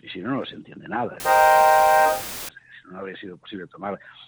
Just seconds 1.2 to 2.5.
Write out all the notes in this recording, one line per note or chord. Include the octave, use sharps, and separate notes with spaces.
A#4 C5 D#5 G5